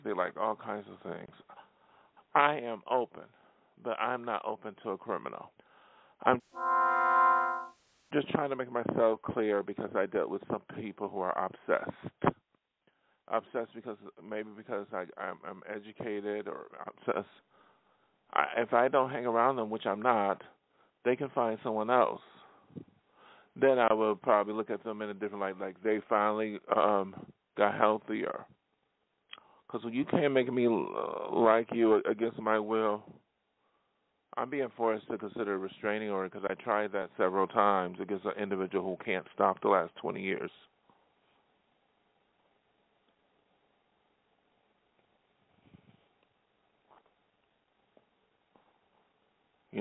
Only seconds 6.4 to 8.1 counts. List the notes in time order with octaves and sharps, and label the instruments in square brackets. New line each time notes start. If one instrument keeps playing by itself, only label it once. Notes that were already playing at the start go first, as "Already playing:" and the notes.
[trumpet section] B3 C4 F4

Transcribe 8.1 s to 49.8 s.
just trying to make myself clear because I dealt with some people who are obsessed. Obsessed because maybe because I, I'm, I'm educated or obsessed. I, if I don't hang around them, which I'm not, they can find someone else. Then I would probably look at them in a different light, like they finally um, got healthier. Because when you can't make me like you against my will, I'm being forced to consider a restraining order because I tried that several times against an individual who can't stop the last 20 years. You